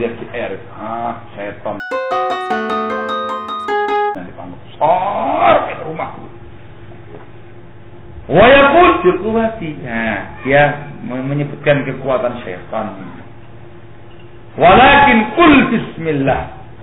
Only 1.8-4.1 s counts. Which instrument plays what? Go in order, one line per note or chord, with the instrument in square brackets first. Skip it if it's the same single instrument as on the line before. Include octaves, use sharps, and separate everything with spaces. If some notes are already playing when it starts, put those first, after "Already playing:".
Already playing: [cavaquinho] F#5
C5
[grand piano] F#4 [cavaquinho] D#6
[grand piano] F#4 [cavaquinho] D#6
[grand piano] A3 [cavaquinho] F#5
[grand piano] A3 [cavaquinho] D#6
[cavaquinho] C5
D#6
C6
D#6
G#4
G#4